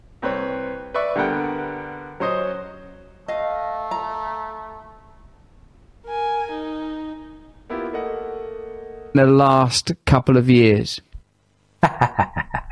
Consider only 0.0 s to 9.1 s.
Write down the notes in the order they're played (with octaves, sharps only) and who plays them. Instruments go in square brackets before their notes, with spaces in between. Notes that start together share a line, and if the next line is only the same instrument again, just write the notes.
[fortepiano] C2 C4 B4 C#5
B4 D5 E5 C#6
D3 G3 B3 A#4 F#5 G5
F#3 C#4 C5 D#5
[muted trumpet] A3 [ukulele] D#5 F5
[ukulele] A#5
[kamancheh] A#4 G#5
D#4
[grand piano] A#3 B3 E4 F4 G4
A3 A#3 D#5 F#5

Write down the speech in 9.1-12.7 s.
the last couple of years?